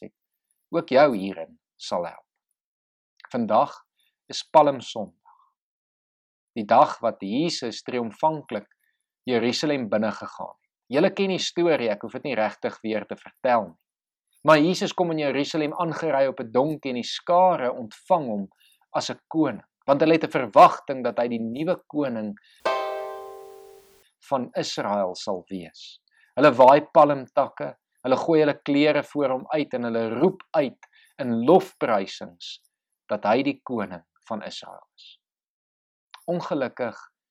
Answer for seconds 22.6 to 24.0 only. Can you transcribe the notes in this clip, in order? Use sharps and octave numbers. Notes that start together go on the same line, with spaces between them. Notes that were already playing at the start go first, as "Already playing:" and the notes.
G4 A4 C5 D#5 E5